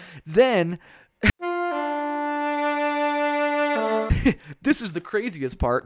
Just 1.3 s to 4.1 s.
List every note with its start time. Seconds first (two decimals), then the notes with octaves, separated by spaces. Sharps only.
1.41 F4
1.72 D4
3.76 A3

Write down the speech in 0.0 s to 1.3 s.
Then